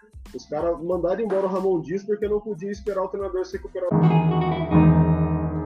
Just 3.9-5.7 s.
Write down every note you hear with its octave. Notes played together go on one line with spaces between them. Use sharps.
E1 E2 D#3 G#3
F#4
G#4
F#4
F#4
E4
E1 E2 D#3 G#3 D#4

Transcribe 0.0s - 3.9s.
Os caras mandaram embora o Ramon Dias porque não podia esperar o treinador se recuperar